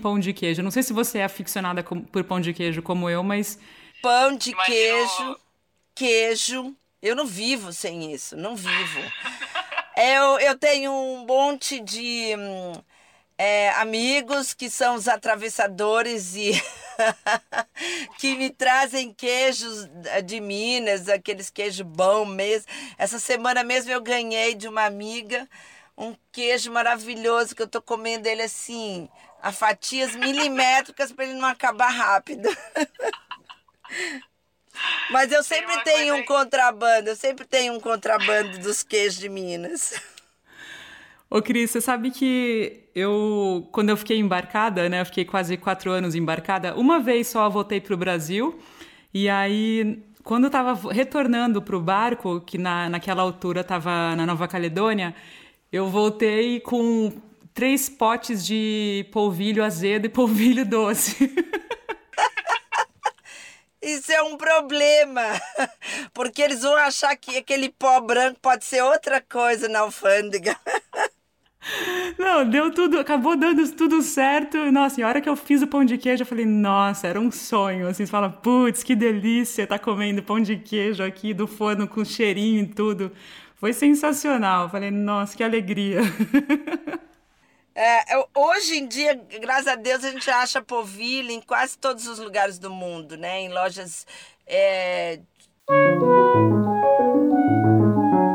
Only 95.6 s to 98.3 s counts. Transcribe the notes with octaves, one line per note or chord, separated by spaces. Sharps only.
D3 C#5
F3
B3 B4
F#4
A2
G#3
G#4 G#5
C#5
B3
D4
C#4 F#5
A2
A2
G#3
D4 G#5
F#3